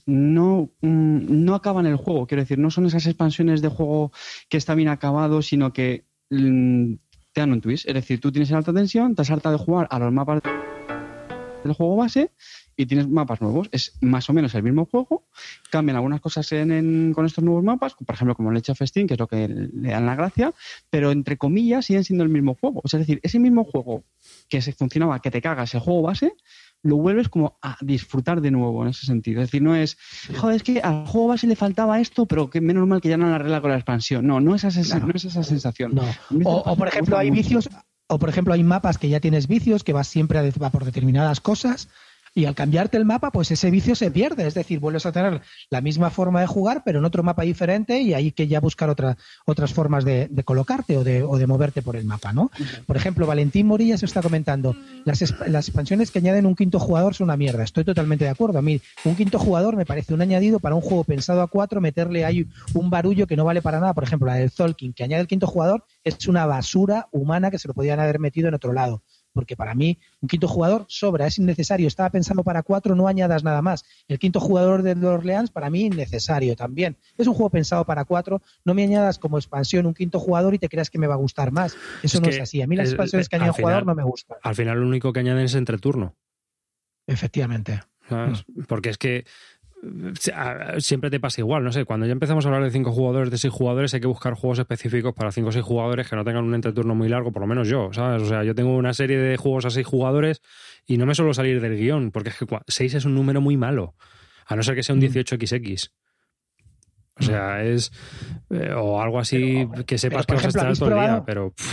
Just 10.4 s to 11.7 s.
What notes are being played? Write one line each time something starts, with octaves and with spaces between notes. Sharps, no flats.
D4 E4 G#4 A4 C#5 E5
A#2 D4 E5
B3